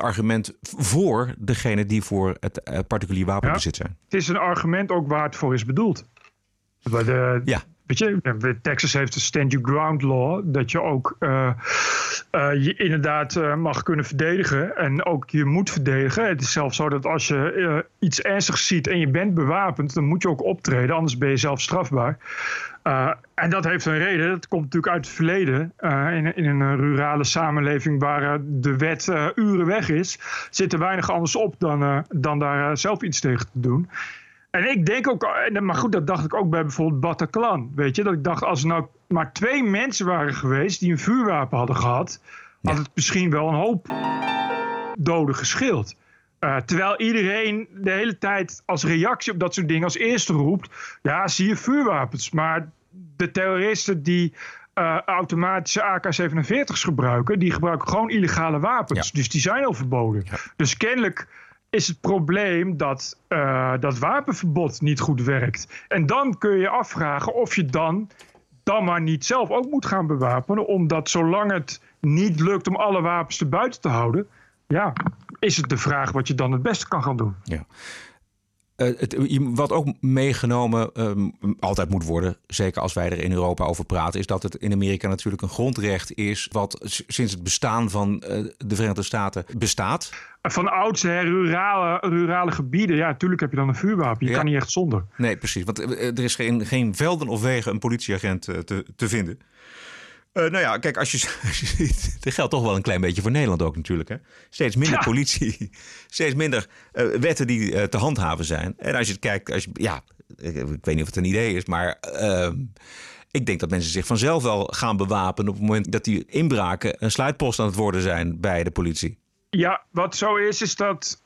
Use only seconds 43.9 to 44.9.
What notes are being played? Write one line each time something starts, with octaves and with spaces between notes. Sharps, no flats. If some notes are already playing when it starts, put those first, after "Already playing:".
Already playing: C3 D#3 F#3 A3 A5
A#5
G5
A5
A#4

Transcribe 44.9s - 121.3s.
doden gescheeld. Uh, terwijl iedereen de hele tijd als reactie op dat soort dingen als eerste roept: ja, zie je vuurwapens. Maar de terroristen die uh, automatische AK-47's gebruiken, die gebruiken gewoon illegale wapens. Dus die zijn al verboden. Dus kennelijk is het probleem dat uh, dat wapenverbod niet goed werkt. En dan kun je afvragen of je dan, dan maar niet zelf ook moet gaan bewapenen. Omdat zolang het niet lukt om alle wapens te buiten te houden, ja, is het de vraag wat je dan het beste kan gaan doen. Ja. Uh, het, wat ook meegenomen um, altijd moet worden, zeker als wij er in Europa over praten, is dat het in Amerika natuurlijk een grondrecht is wat sinds het bestaan van uh, de Verenigde Staten bestaat. Van oudsher rurale, rurale gebieden, ja, natuurlijk heb je dan een vuurwapen. Je ja. kan niet echt zonder. Nee, precies. Want er is geen, geen velden of wegen een politieagent te, te vinden. Uh, nou ja, kijk, als je, als je ziet, dat geldt toch wel een klein beetje voor Nederland ook natuurlijk. Hè? Steeds minder ja. politie, steeds minder uh, wetten die uh, te handhaven zijn. En als je het kijkt, als je, ja, ik, ik weet niet of het een idee is, maar ehm, ik denk dat mensen zich vanzelf wel gaan bewapenen op het moment dat die inbraken een sluitpost aan het worden zijn bij de politie. Ja, wat zo is, is dat